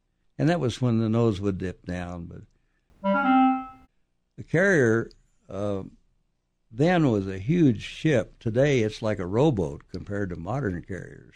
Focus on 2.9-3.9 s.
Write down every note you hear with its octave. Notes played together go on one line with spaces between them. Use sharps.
G3
C#4
C4